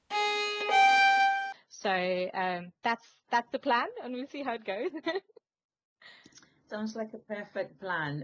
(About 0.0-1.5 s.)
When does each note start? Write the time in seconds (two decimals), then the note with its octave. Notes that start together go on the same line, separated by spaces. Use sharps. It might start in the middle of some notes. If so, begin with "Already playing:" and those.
0.12 G#4
0.71 G5